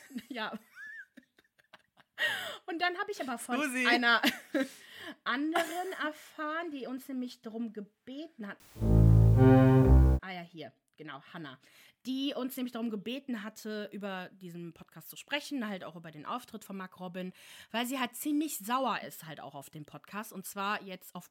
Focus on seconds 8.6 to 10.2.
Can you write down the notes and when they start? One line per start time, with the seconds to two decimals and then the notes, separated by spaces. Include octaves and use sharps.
8.78 A1
9.36 C3
9.86 C2